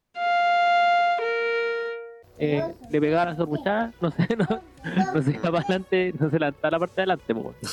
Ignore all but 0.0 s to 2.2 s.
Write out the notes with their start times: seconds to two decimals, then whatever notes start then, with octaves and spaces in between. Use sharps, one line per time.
0.18 F5
1.21 A#4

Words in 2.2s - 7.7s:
eh, le pegaba a su ruchada, no sé, no, no se iba para adelante, no se levantaba la parte de adelante, po.